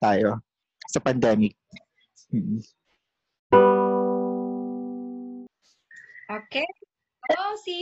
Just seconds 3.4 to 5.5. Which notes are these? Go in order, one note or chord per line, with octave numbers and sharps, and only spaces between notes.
G3 B3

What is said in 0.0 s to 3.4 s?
tayo sa pandemic. Hmm.